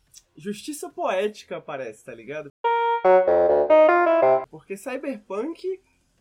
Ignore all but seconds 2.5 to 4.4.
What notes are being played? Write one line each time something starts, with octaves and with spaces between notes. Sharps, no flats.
A#4
F#3
F2
D2
D#4
F4
E4
C3